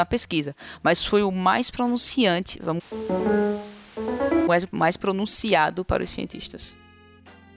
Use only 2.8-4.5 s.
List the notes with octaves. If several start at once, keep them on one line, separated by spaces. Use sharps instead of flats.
A3
F#3
A3
G#3
A3
B3
C#4
E4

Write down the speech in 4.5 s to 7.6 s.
mais pronunciado para os cientistas.